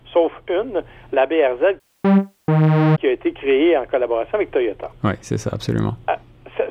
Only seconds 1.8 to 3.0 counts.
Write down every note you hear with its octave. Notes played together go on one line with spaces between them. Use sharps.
G3
D#3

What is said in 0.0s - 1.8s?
sauf une, la BRZ,